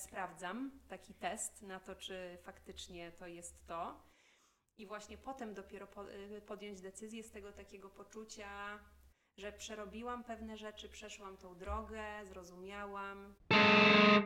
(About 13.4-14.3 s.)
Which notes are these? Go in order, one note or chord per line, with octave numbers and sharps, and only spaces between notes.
G#3 A4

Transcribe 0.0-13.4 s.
sprawdzam taki test na to, czy faktycznie to jest to. I właśnie potem dopiero y, podjąć decyzję z tego takiego poczucia, że przerobiłam pewne rzeczy, przeszłam tą drogę, zrozumiałam,